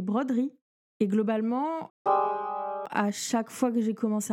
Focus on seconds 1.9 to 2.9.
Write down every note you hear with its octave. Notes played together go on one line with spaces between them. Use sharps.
G3 G#3 E6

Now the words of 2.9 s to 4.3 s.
à chaque fois que j'ai commencé